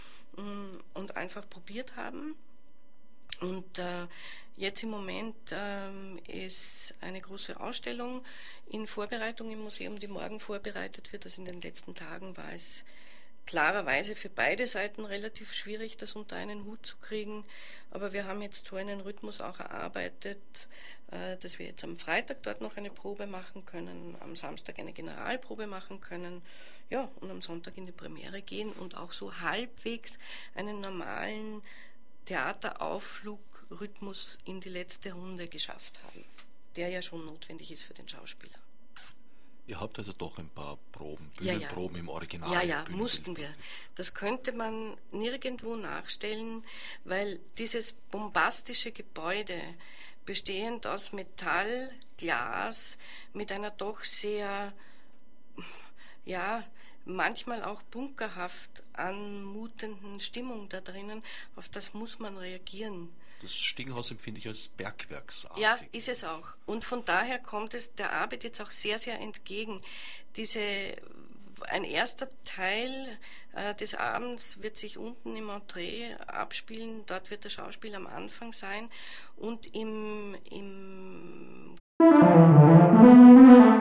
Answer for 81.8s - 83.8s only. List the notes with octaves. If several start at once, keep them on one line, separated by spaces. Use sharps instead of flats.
E4
D4
F3
E3
D3
E3
F3
A3
B3
C4
B3
A3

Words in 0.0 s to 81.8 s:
mm, und einfach probiert haben. Und äh, jetzt im Moment ähm, ist eine große Ausstellung in Vorbereitung im Museum, die morgen vorbereitet wird. Also in den letzten Tagen war es klarerweise für beide Seiten relativ schwierig, das unter einen Hut zu kriegen. Aber wir haben jetzt so einen Rhythmus auch erarbeitet, äh, dass wir jetzt am Freitag dort noch eine Probe machen können, am Samstag eine Generalprobe machen können, ja, und am Sonntag in die Premiere gehen und auch so halbwegs einen normalen Theaterauflugrhythmus in die letzte Runde geschafft haben, der ja schon notwendig ist für den Schauspieler. Ihr habt also doch ein paar Proben, Bühnenproben ja, ja. im Original. Ja, ja, mussten wir. Das könnte man nirgendwo nachstellen, weil dieses bombastische Gebäude, bestehend aus Metall, Glas, mit einer doch sehr, ja, manchmal auch bunkerhaft anmutenden Stimmung da drinnen, auf das muss man reagieren. Das Stiegenhaus empfinde ich als bergwerksartig. Ja, ist es auch. Und von daher kommt es der Arbeit jetzt auch sehr, sehr entgegen. Diese, ein erster Teil äh, des Abends wird sich unten im Entree abspielen. Dort wird der Schauspiel am Anfang sein. Und im, im